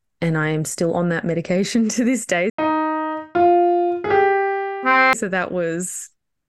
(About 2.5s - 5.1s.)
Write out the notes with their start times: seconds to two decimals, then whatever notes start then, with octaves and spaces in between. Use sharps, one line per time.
2.58 D#4
3.35 F4
4.04 G#4
4.10 G4
4.85 C4